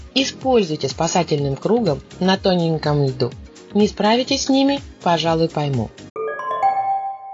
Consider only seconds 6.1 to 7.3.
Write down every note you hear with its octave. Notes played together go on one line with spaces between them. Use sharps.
A4
D5
C6
D#5
G5